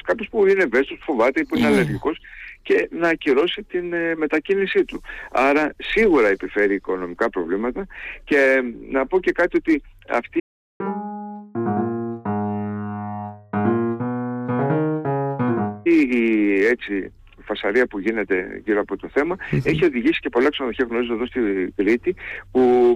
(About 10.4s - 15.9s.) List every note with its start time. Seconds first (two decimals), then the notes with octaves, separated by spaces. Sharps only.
10.80 G3
10.86 G#3
11.55 A#2
11.66 G#2
11.77 A#2
12.25 G#2
13.53 G#2
13.65 A#2
14.00 B2
14.48 B2
14.59 C#3
14.70 D#3
15.05 C#3
15.39 B2
15.48 A#2
15.57 G#2